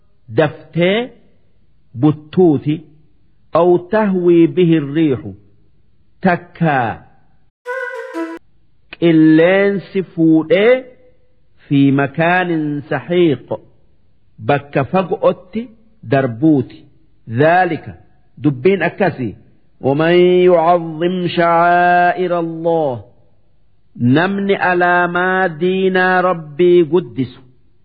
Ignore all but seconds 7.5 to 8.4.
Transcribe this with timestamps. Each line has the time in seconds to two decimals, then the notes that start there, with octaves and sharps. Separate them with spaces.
7.66 B4
7.73 C5
7.80 B4
7.94 A#4
8.14 E4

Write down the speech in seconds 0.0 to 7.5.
daftee buttuuti aw tahwii bihi riixu takkaa